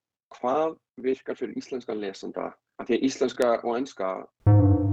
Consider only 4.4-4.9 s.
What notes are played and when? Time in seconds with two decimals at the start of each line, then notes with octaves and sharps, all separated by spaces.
4.47 G#2
4.60 G2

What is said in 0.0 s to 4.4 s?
Hvað virkar fyrir íslenska lesanda, af því að íslenska og enska